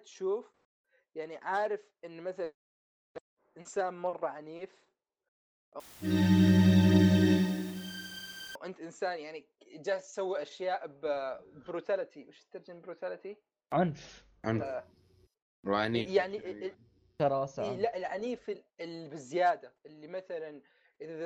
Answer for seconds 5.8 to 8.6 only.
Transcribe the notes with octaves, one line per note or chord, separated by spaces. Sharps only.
G2 F#3 D#4 A5 G6 A#6
G6